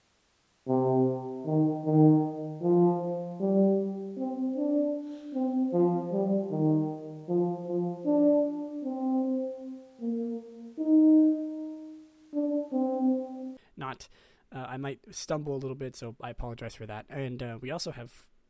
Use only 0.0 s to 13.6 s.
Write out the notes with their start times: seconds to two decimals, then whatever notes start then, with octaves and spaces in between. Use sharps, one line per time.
0.68 C3
1.46 D#3
1.85 D#3
2.62 F3
3.40 G3
4.18 C4
4.57 D4
5.34 C4
5.73 F3
6.12 G3
6.51 D#3
7.29 F3
7.68 F3
8.06 D4
8.84 C4
10.01 A#3
10.78 D#4
12.34 D4
12.72 C4